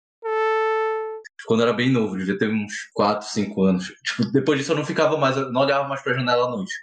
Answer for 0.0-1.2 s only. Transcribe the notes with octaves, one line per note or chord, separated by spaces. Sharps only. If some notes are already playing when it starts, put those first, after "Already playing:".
A4